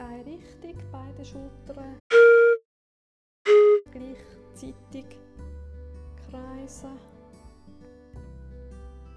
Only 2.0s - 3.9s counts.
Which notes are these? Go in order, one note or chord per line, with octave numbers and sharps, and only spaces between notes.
A#4
G#4